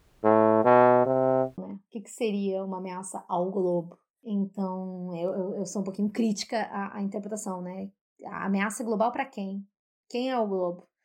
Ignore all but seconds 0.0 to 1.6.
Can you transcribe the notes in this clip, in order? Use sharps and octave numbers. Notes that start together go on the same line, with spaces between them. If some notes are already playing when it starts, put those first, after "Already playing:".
A2
B2
C3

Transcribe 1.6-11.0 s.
né? O que, que seria uma ameaça ao globo? Então, eu, eu, eu sou um pouquinho crítica à, à interpretação, né? A ameaça global para quem? Quem é o globo?